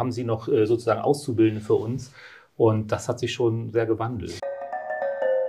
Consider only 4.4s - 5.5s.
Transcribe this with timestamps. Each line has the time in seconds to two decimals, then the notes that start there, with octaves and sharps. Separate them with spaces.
4.42 C#5 F5
4.61 F5
4.73 D#5 F#5
4.90 D#5
5.02 C#5 F5
5.22 C5 D#5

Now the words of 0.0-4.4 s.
Haben Sie noch äh, sozusagen Auszubildende für uns? Und das hat sich schon sehr gewandelt.